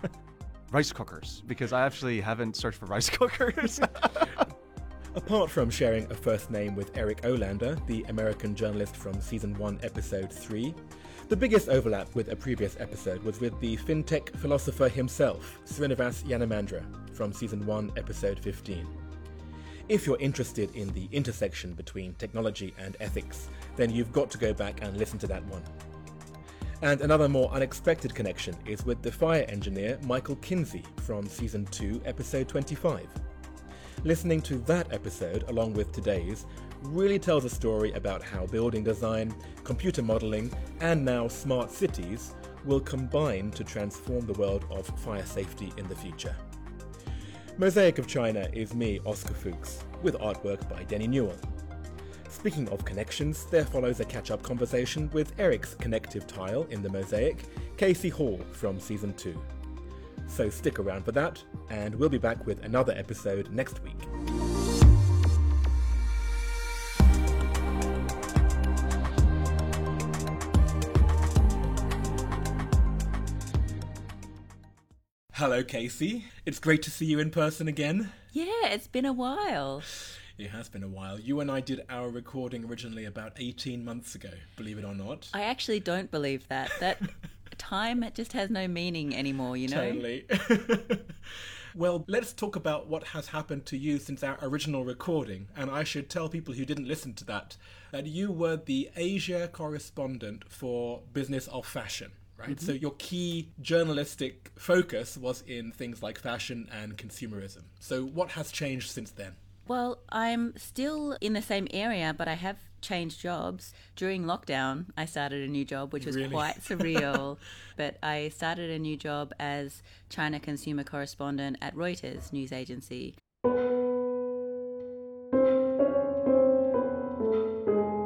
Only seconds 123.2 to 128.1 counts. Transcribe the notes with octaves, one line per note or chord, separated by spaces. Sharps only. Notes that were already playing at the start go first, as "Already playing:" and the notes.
B3 B4
C4 C5
C#4 C#5
C4 C5
B3 B4
A3 A4
G#3 G#4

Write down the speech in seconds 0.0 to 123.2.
rice cookers, because I actually haven't searched for rice cookers. Apart from sharing a first name with Eric Olander, the American journalist from season 1, episode 3, the biggest overlap with a previous episode was with the fintech philosopher himself, Srinivas Yanamandra, from season 1, episode 15. If you're interested in the intersection between technology and ethics, then you've got to go back and listen to that one. And another more unexpected connection is with the fire engineer Michael Kinsey from Season 2, Episode 25. Listening to that episode, along with today's, really tells a story about how building design, computer modelling, and now smart cities will combine to transform the world of fire safety in the future. Mosaic of China is me, Oscar Fuchs, with artwork by Denny Newell. Speaking of connections, there follows a catch up conversation with Eric's connective tile in the mosaic, Casey Hall from Season 2. So stick around for that, and we'll be back with another episode next week. Hello, Casey. It's great to see you in person again. Yeah, it's been a while. It has been a while. You and I did our recording originally about 18 months ago, believe it or not. I actually don't believe that. That time just has no meaning anymore, you know? Totally. well, let's talk about what has happened to you since our original recording. And I should tell people who didn't listen to that that you were the Asia correspondent for Business of Fashion. Right? Mm-hmm. So your key journalistic focus was in things like fashion and consumerism. So what has changed since then? Well, I'm still in the same area, but I have changed jobs. During lockdown, I started a new job, which was Really? quite surreal. but I started a new job as China consumer correspondent at Reuters news agency.